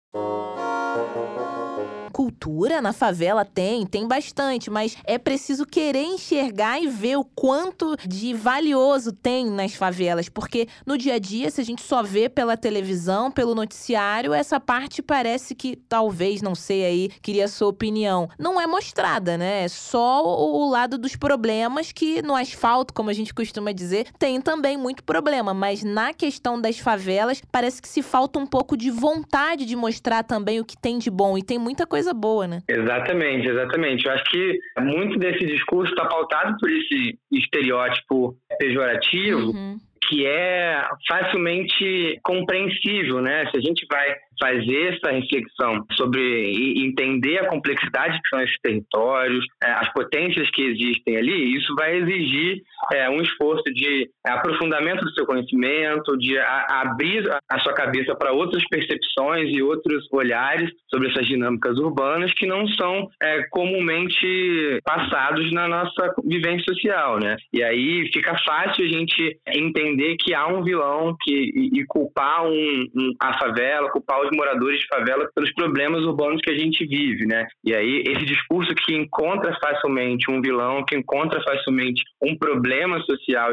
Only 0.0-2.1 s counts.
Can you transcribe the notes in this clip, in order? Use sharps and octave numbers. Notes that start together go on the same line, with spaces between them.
G#2 F#3
C#4 F4 A#4
A#2 G#3
A#2
B2 C#4 F4
A#2
G#2 G#3